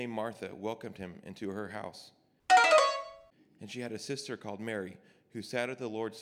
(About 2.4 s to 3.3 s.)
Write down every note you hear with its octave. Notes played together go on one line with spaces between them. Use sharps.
F#4
A#4
E4
D#5
C#5